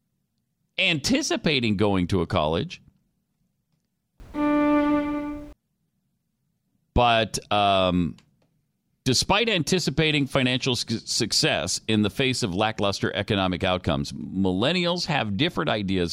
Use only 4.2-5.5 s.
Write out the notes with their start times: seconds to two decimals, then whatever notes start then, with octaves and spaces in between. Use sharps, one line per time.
4.36 D4